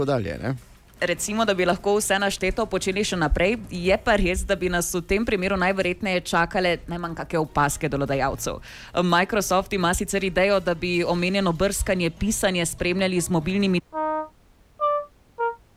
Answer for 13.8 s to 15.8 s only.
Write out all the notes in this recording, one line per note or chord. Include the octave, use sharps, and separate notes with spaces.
D#4
D5
A#4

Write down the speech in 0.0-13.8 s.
dalje. Ne? Recimo, da bi lahko vse našteto počeli še naprej, je pa res, da bi nas v tem primeru najverjetneje čakale najmanj kakšne opaske delodajalcev. Microsoft ima sicer idejo, da bi omenjeno brskanje, pisanje spremljali z mobilnimi